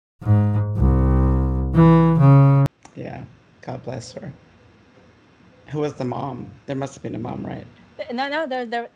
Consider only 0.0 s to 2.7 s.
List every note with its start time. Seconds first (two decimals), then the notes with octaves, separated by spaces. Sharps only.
0.23 G#2
0.77 C2
1.75 E3
2.19 C#3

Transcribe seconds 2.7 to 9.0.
Yeah. God bless her. Who was the mom? There must have been a mom, right? No, no, there, there.